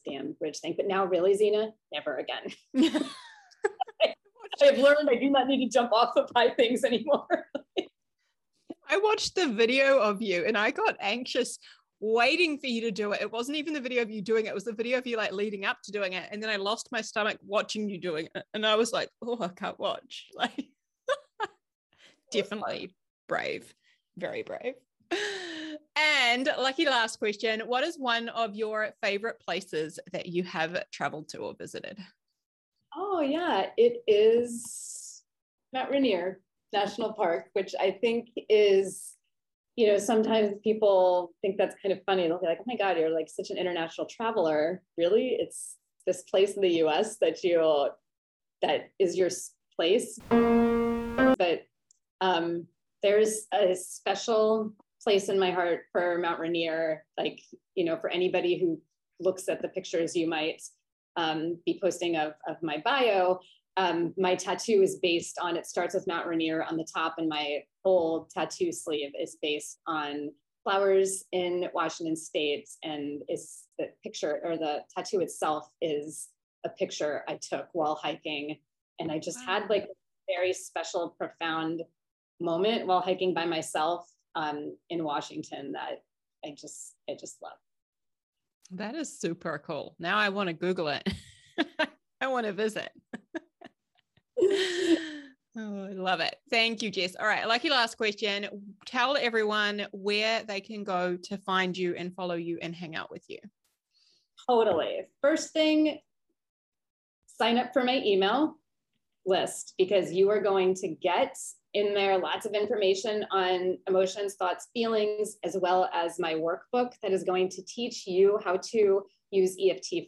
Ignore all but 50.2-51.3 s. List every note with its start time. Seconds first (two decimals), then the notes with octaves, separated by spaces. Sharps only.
50.31 A#3
51.18 C4